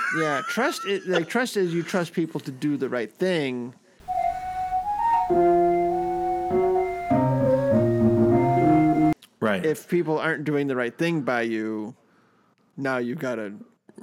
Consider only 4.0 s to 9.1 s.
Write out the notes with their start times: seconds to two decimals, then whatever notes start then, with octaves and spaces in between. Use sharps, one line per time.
4.08 F#5
4.16 F5
4.23 F#5
4.84 G#5
4.99 A#5
5.14 F#5
5.29 F3 F5
5.89 F#5
6.50 F#3 F5
6.63 F#5
6.76 F5
7.10 C3 D#5
7.31 C#5
7.41 C3 C5
7.51 C#5
7.71 A#2 D#5
8.01 A#2
8.17 A#2
8.31 C3 F5
8.56 F3
8.61 D#3
8.92 D#3 F5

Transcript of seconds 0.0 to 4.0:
Yeah. Trust is like trust is you trust people to do the right thing.